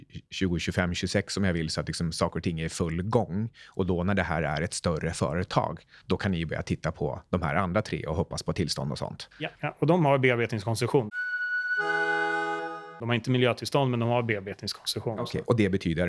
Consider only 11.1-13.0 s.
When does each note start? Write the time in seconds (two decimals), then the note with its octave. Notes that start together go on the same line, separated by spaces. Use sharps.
11.13 F#6
11.79 E3 G#4